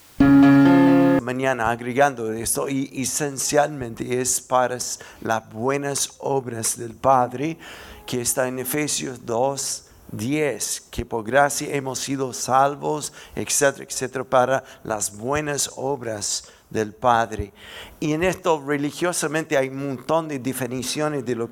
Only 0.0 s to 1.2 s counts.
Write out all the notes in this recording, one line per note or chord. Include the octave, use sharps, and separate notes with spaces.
C#3 C#4
C#3
F3
F3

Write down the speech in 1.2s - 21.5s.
mañana agregando esto y esencialmente es para las buenas obras del Padre que está en Efesios 2, 10, que por gracia hemos sido salvos, etcétera, etcétera, para las buenas obras del Padre. Y en esto religiosamente hay un montón de definiciones de lo